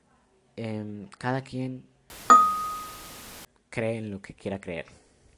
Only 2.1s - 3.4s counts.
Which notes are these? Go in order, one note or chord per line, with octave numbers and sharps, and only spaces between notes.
D#6